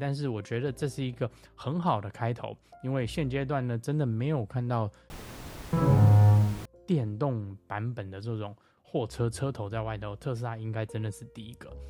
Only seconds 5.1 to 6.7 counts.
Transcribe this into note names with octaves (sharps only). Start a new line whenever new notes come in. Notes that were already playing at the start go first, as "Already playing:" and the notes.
E3
C#3
G#2